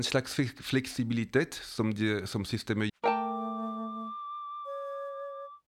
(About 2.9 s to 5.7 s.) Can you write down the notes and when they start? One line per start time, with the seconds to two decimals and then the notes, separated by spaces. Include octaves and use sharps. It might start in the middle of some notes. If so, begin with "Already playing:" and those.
3.04 A3 A#4 G5 A5 D6
4.66 C#5